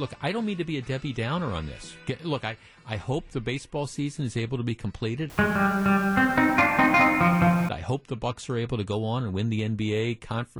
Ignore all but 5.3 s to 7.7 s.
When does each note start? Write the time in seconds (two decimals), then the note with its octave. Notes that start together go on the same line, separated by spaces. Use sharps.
5.39 G#3
5.56 G3
5.86 G3
6.17 C4
6.37 C4 D#4
6.58 D4 F4
6.79 C4 D#4
6.94 F4
6.99 C4 D#4
7.21 F3
7.42 F3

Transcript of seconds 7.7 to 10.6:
I hope the Bucks are able to go on and win the NBA conf- uh,